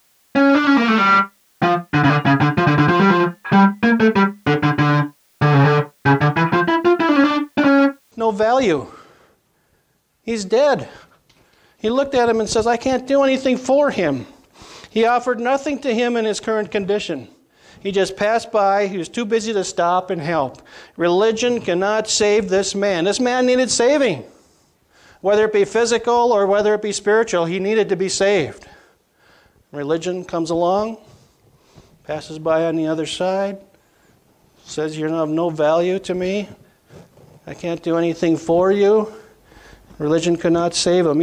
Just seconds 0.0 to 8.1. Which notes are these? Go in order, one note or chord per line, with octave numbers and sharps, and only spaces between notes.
C#4
D4
C#4
A#3
A3
G3
F3
D3
C#3
D3
C#3
D3
F3
D3
D3
F3
G3
F3
G3
A#3
A3
G3
D3
D3
D3
D3
C#3
D3
C#3
D3
E3
F3
E4
F4
E4
D4
C#4
D4
D4
C#4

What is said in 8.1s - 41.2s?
no value. He's dead. He looked at him and says, I can't do anything for him. He offered nothing to him in his current condition. He just passed by. He was too busy to stop and help. Religion cannot save this man. This man needed saving. Whether it be physical or whether it be spiritual, he needed to be saved. Religion comes along, passes by on the other side, says you're of no value to me. I can't do anything for you. Religion could not save him.